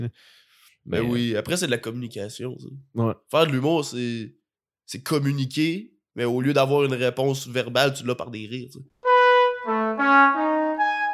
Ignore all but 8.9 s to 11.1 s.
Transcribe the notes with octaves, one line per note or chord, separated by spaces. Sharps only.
B4
A3
C#4
D#4
G#5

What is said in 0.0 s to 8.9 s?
là. Ben Mais, oui. Après, c'est de la communication. Ouais. Faire de l'humour, c'est, c'est communiquer, mais au lieu d'avoir une réponse verbale, tu l'as par des rires.